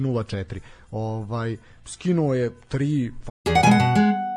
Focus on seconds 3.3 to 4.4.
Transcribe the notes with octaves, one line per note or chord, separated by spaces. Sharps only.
E2 G#4
F#5
B2 G#3 F#5 G#5
B2
G#3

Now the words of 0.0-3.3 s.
0-4. Ovaj, skinuo je tri,